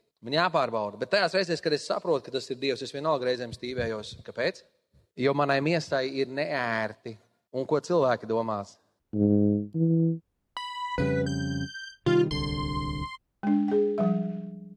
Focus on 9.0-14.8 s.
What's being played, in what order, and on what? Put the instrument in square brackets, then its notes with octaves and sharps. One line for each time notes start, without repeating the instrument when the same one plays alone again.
[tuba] G#2
E3
[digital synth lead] B5
[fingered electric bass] F2 C#3 G3 [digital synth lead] B4
[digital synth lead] G6
[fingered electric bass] C3 D#3 G3 [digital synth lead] F4
[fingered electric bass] D1 C2 D3 [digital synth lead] C6
[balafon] G#3 D4
G#4 G5
F3 G3 E5